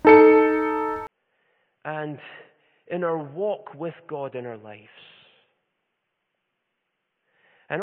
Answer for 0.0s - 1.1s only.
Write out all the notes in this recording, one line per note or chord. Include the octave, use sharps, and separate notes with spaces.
D#4 A4 C#7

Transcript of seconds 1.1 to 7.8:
and in our walk with God in our lives. And